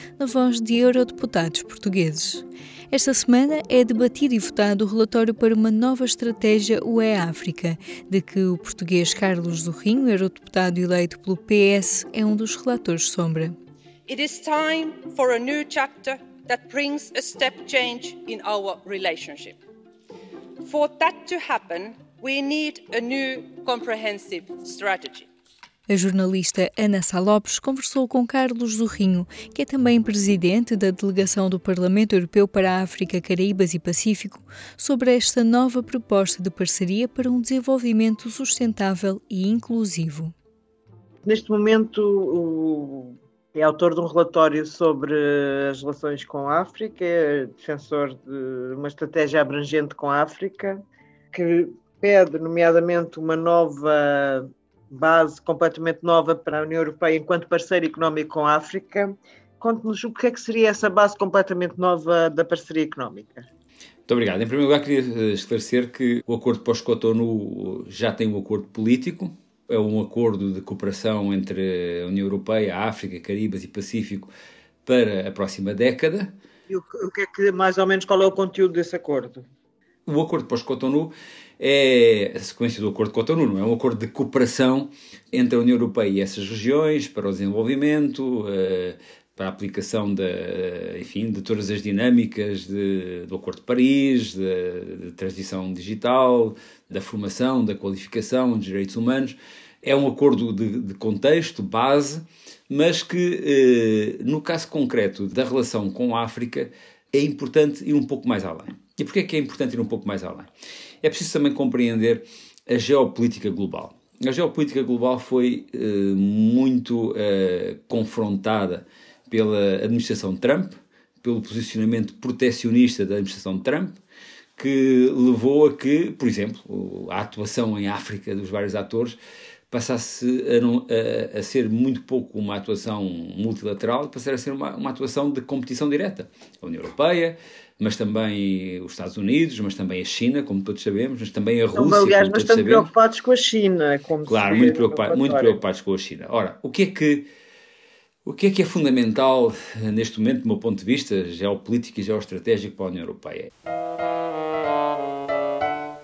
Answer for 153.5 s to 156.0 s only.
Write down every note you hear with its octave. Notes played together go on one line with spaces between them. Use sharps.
E3 D#5 F5
E3 D#5 F5
D#3
E5
D3 D#5 F5
C#3
C#3 D5 E5
D3 E5 F#5